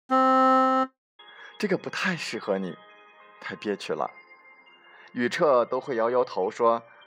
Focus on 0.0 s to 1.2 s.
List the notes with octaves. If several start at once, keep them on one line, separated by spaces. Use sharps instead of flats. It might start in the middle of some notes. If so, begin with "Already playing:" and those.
C4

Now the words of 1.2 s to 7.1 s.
这个不太适合你，太憋屈了。宇彻都会摇摇头说